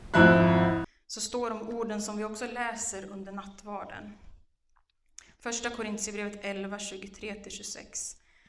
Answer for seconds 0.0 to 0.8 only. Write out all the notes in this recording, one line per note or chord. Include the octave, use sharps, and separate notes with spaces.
G#1 F2 E4 F#6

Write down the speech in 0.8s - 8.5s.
så står de orden som vi också läser under nattvarden. Första Korintierbrevet 11, 23-26.